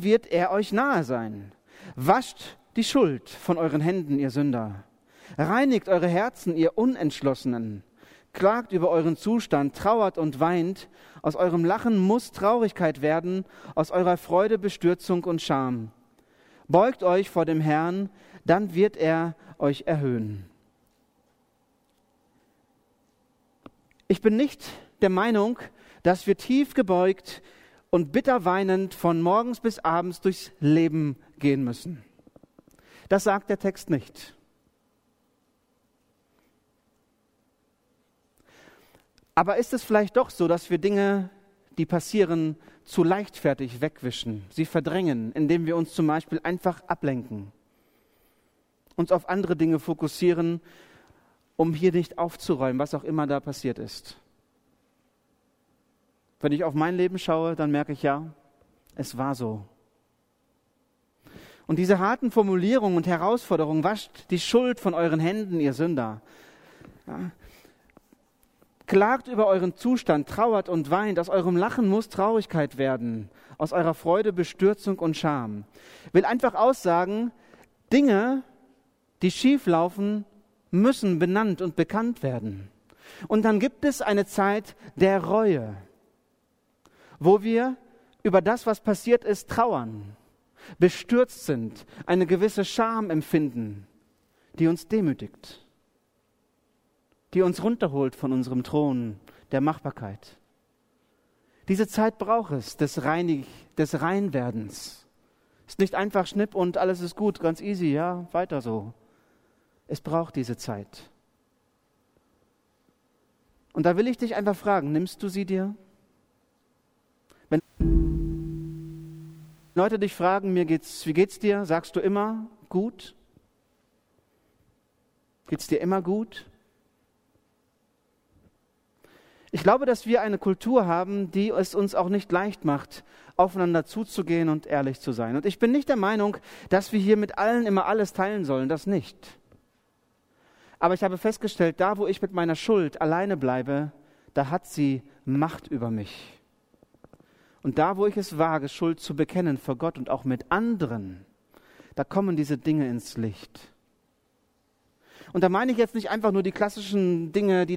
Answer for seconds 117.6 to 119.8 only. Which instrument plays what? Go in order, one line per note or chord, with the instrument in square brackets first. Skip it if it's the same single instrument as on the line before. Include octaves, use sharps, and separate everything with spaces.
[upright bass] D#3 E4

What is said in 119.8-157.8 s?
Leute dich fragen, mir geht's, wie geht's dir, sagst du immer gut? Geht's dir immer gut? Ich glaube, dass wir eine Kultur haben, die es uns auch nicht leicht macht, aufeinander zuzugehen und ehrlich zu sein. Und ich bin nicht der Meinung, dass wir hier mit allen immer alles teilen sollen, das nicht. Aber ich habe festgestellt, da wo ich mit meiner Schuld alleine bleibe, da hat sie Macht über mich. Und da, wo ich es wage, Schuld zu bekennen vor Gott und auch mit anderen, da kommen diese Dinge ins Licht. Und da meine ich jetzt nicht einfach nur die klassischen Dinge, die